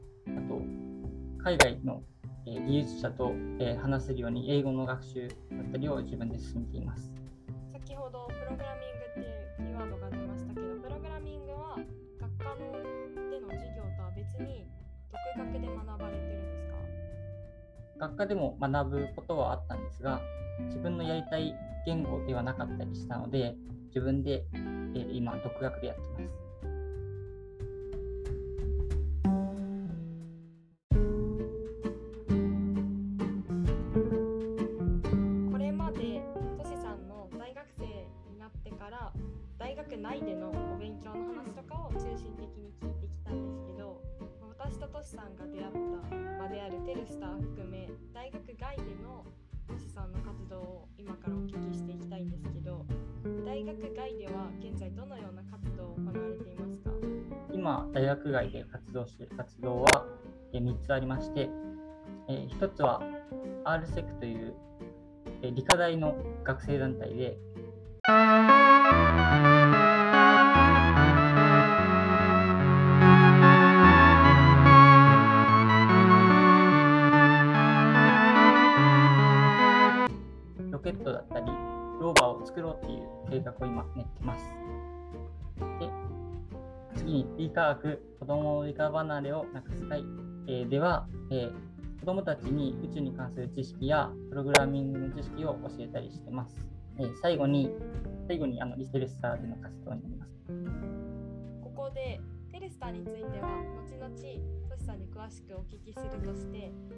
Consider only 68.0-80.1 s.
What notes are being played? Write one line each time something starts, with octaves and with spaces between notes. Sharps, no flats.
F#5
A3 E5
C#4 C#5
E5
E2 D5
F#5
D3
D5
G#3 E5
C#4 F#5
E2 G#5
G#5
D3 F#5
E5
G#3 E5
F#2
F#2
C#3
F#3 G#5
C#4 A5
E2 A5
C#3 B5
C#4 C#6
A2
A2 C#6
B5
F#3 C#6
C#6
D4
D3
D3 A5
A3 G#5
B3 A5
G#5
A5
D4 B5
B5
C#3
G#3
B3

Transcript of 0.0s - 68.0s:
あと海外の技術者と話せるように英語の学習だったりを自分で進めています。先ほど学科でも学ぶことはあったんですが、自分のやりたい言語ではなかったりしたので、自分で、え今、独学でやってます。動している活動は 3つありまして、え1つは RSEC という 理科大の学生団体で